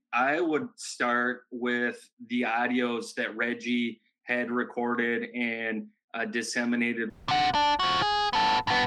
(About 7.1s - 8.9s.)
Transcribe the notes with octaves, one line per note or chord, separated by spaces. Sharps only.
C3 F#5
D4
F3 F#4
G#4
B3 A4
G2 B3